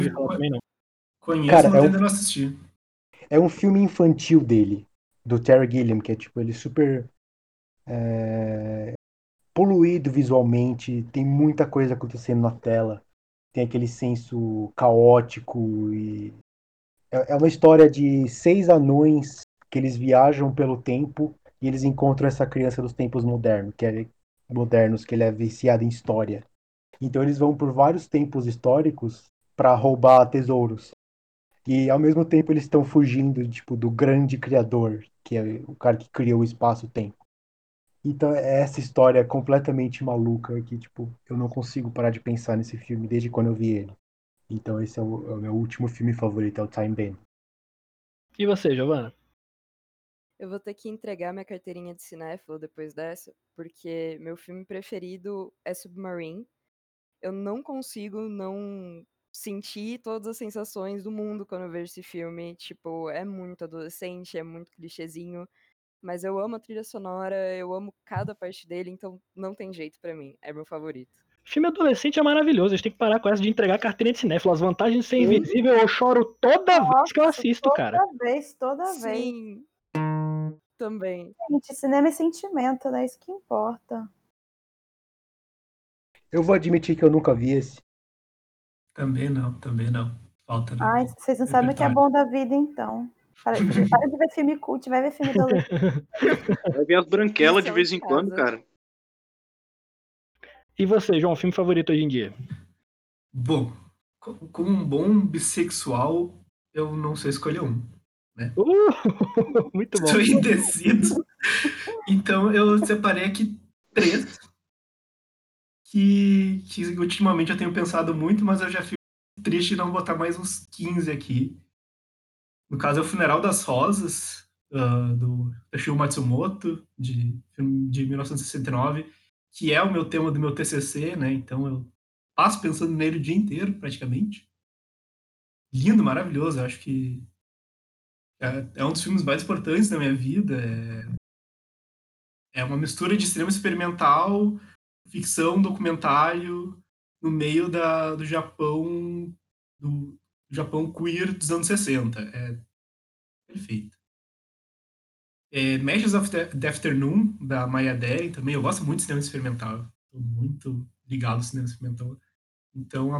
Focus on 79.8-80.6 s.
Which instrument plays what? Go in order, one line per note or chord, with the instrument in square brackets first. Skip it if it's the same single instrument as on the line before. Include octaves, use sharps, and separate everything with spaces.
[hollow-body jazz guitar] D#3